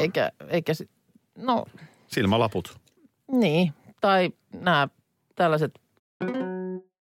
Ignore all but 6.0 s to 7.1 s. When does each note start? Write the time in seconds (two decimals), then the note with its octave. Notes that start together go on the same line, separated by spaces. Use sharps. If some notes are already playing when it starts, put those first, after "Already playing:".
6.22 F#3
6.28 B3
6.34 C4
6.40 F#3